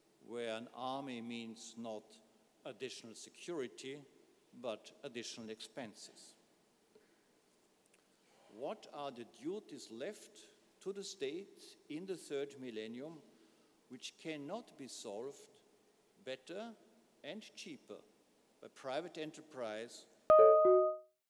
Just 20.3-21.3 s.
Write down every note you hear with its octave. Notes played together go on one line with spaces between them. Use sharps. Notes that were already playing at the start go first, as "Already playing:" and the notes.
Already playing: D#5 D#6
A4 C#5
F#4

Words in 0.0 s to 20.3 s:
where an army means not additional security, but additional expenses. What are the duties left to the state in the third millennium which cannot be solved better and cheaper by private enterprise